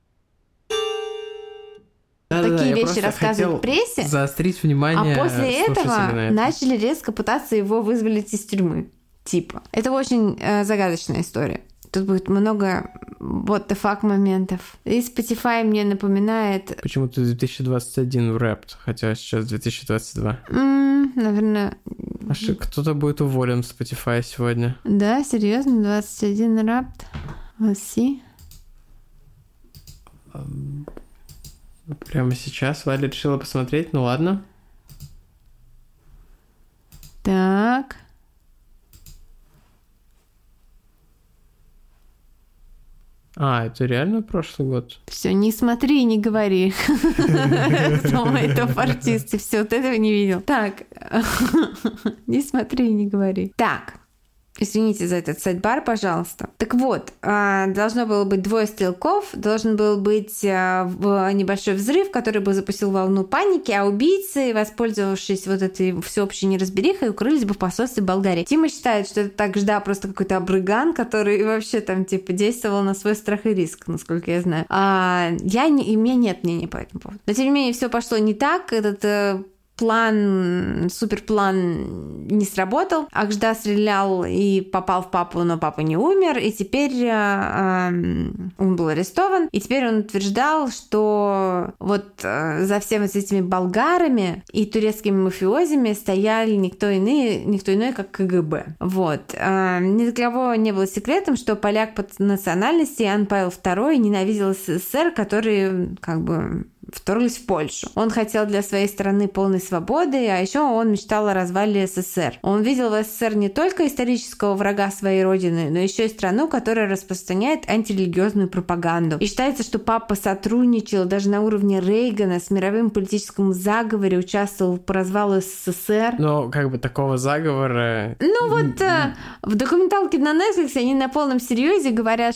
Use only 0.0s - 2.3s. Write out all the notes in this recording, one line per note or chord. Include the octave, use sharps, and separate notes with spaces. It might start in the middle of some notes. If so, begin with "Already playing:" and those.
G#4 A4 G5 A#5 D6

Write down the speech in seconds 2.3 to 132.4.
Да-да-да, такие я вещи рассказывать в прессе, заострить а внимание после этого на этом. начали резко пытаться его вызволить из тюрьмы. Типа. Это очень э, загадочная история. Тут будет много what the fuck моментов. И Spotify мне напоминает, Почему-то 2021 в рэп, хотя сейчас 2022. м, наверное, А кто-то будет уволен в Spotify сегодня. да, серьезно, 21 рапт. Let's see. Прямо сейчас Валя решила посмотреть, ну ладно. Так. А, это реально прошлый год? Все, не смотри, не говори. Мой топ-артист, все, вот этого не видел. Так, не смотри, не говори. Так, Извините за этот сайт-бар, пожалуйста. Так вот, а, должно было быть двое стрелков, должен был быть а, небольшой взрыв, который бы запустил волну паники, а убийцы, воспользовавшись вот этой всеобщей неразберихой, укрылись бы в посольстве Болгарии. Тима считает, что это также, да, просто какой-то обрыган, который вообще там, типа, действовал на свой страх и риск, насколько я знаю. А я не, и у меня нет мнения по этому поводу. Но, тем не менее, все пошло не так. Этот э, план, суперплан не сработал. Акжда стрелял и попал в папу, но папа не умер, и теперь э, эм, он был арестован. И теперь он утверждал, что вот э, за всеми этими болгарами и турецкими мафиозами стояли никто иной, никто иной, как КГБ. Вот. Э, ни для кого не было секретом, что поляк по национальности Иоанн Павел II ненавидел СССР, который как бы вторглись в Польшу. Он хотел для своей страны полной свободы, а еще он мечтал о развале СССР. Он видел в СССР не только исторического врага своей родины, но еще и страну, которая распространяет антирелигиозную пропаганду. И считается, что папа сотрудничал даже на уровне Рейгана с мировым политическим заговоре, участвовал по развалу СССР. Но как бы такого заговора... Ну вот э, в документалке на Netflix они на полном серьезе говорят,